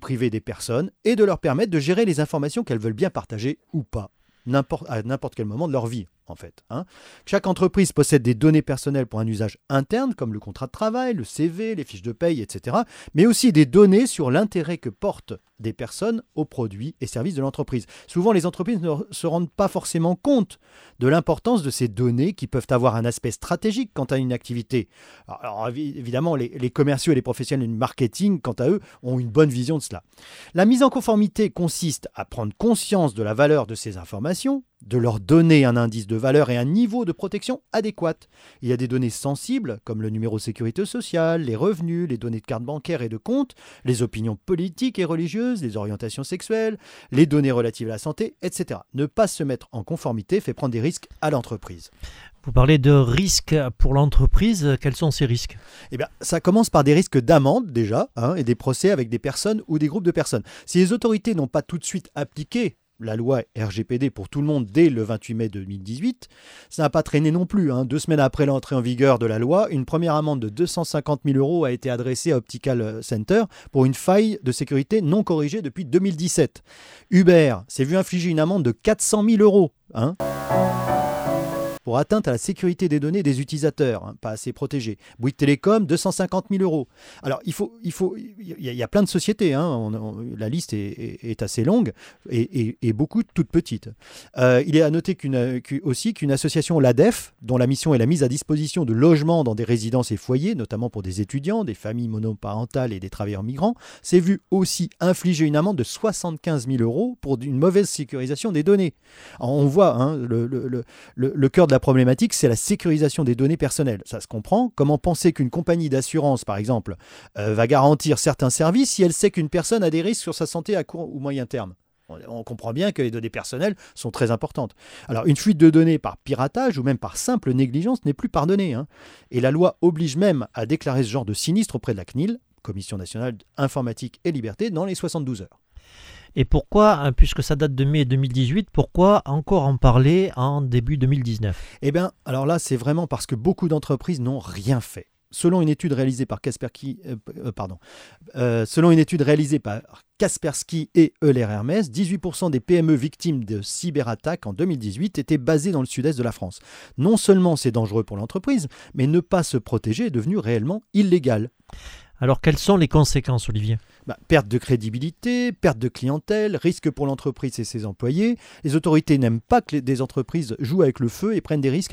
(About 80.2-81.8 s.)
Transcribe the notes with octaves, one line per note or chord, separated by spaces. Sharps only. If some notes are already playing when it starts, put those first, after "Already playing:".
Already playing: C#2 C#5 E5
B2 F#3 C#5 E5
C#2 D5 F#5
C#3 E3 C#5 E5
C#5